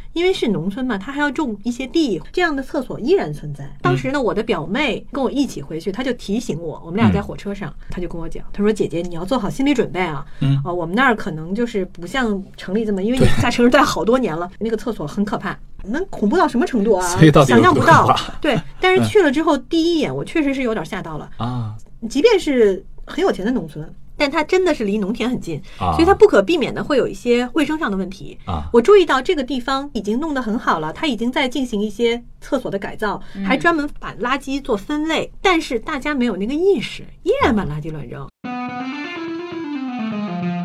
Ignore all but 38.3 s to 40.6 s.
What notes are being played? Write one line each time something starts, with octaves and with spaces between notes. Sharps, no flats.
B3
B3
C4
D4
F4
E4
E4
F4
E4
D4
C4
B3
A3
G#3
F3
F3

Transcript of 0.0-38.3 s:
因为是农村嘛，他还要种一些地，这样的厕所依然存在。当时呢，我的表妹跟我一起回去，她就提醒我，我们俩在火车上，她就跟我讲，她说：“姐姐，你要做好心理准备啊，嗯啊，我们那儿可能就是不像城里这么，因为你在城市待好多年了，那个厕所很可怕，能恐怖到什么程度啊？想象不到。对， 但是去了之后，第一眼我确实是有点吓到了。啊即便是很有钱的农村，但它真的是离农田很近，啊所以它不可避免的会有一些卫生上的问题。啊！我注意到这个地方已经弄得很好了，它已经在进行一些厕所的改造，还专门把垃圾做分类，但是大家没有那个意识，依然把垃圾乱扔。